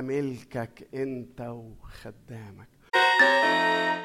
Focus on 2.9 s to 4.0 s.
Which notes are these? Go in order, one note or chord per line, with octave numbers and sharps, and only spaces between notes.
F#4 C5 A#5
C4 G4 C#5 A6
F2 A3 D#4